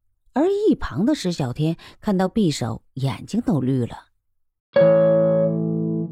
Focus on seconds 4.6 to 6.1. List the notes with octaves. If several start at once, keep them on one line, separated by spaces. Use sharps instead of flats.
A2 E3 C#5